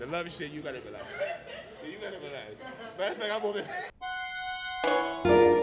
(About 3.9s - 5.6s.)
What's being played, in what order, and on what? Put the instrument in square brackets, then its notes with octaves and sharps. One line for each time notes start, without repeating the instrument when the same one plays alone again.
[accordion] F#5 C6
[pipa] E3 C#5
[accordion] G#2 [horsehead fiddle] D4 A#4 [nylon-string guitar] F4 D5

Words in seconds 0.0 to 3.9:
The love shit. You gotta relax. Yeah, You gotta relax. Matter of fact, I'm over.